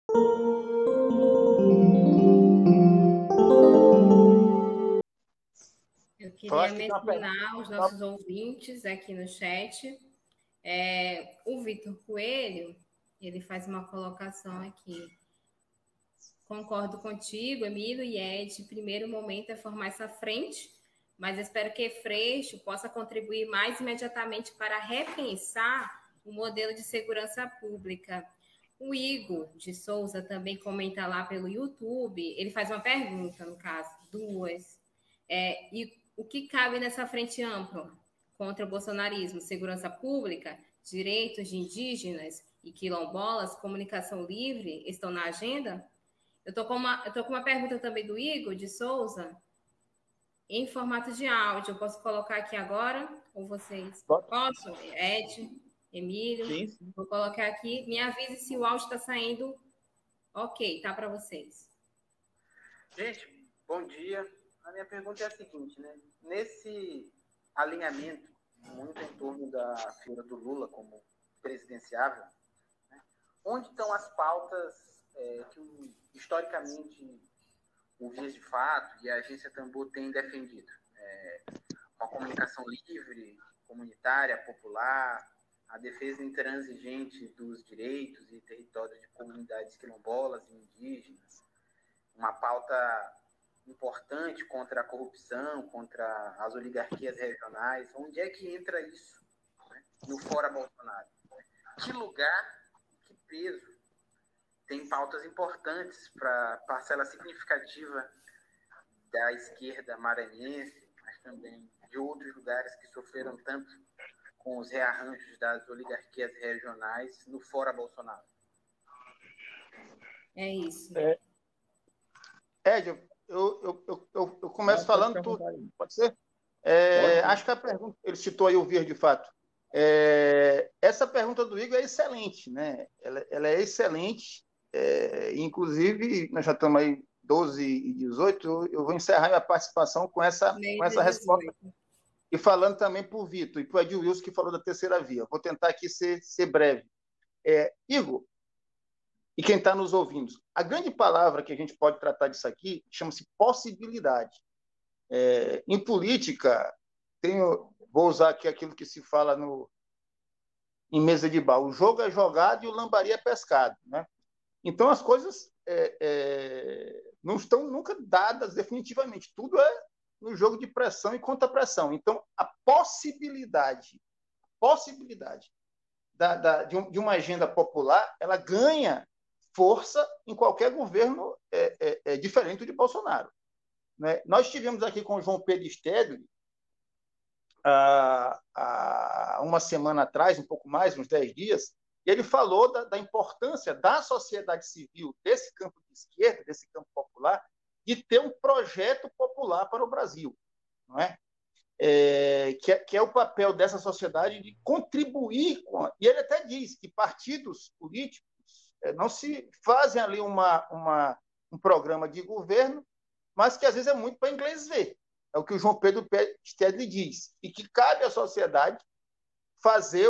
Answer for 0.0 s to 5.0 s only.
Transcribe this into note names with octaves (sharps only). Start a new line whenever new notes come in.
A4
A#3 A#4
C4 C5
A#3 A#4
C4 C5
A#3 A#4
A#3 A#4
G3 G4
F3 F4
F3 F4
C4
D4
F4
G3 G4
F3 F4
G4
A3 A4
C4 C5
D#4 D#5
A3 A4
G3 G4
A3 A4